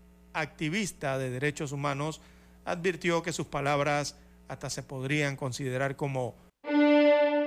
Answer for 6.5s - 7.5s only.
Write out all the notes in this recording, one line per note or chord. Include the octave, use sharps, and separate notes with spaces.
D4